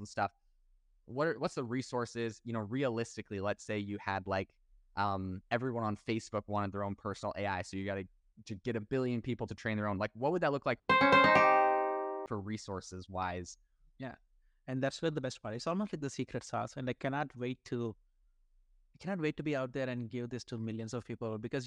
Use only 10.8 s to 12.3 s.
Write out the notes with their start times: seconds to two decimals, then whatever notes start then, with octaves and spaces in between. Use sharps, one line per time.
10.89 C5
11.01 C#4
11.12 C5
11.24 D#4
11.35 G4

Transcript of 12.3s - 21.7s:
for resources wise Yeah, And that's where the best part. It's almost like the secret sauce. And I cannot wait to I cannot wait to be out there and give this to millions of people because